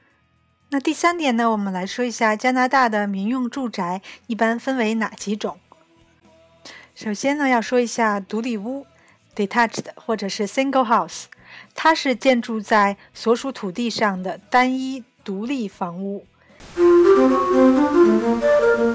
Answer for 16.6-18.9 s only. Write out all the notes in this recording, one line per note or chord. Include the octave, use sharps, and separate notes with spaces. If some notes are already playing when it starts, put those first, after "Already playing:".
F4
G4
C4
F#4
C4
D4
F4
A3
A#3
D5
A#4
A#3